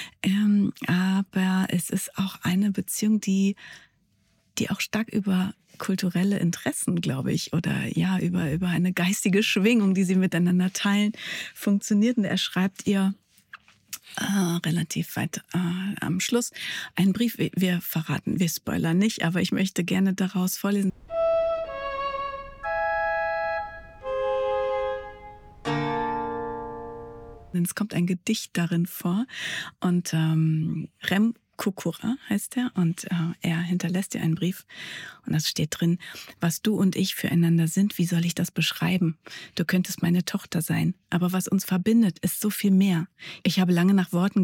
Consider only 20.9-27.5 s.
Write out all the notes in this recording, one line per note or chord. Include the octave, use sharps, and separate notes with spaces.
E5
C#5
E5 G#5
G#4 C5
A#2 D3 A#3 A4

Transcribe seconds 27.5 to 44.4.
denn es kommt ein Gedicht darin vor. Und ähm, Rem Kukura heißt er und äh, er hinterlässt dir einen Brief und das steht drin, was du und ich füreinander sind, wie soll ich das beschreiben? Du könntest meine Tochter sein, aber was uns verbindet, ist so viel mehr. Ich habe lange nach Worten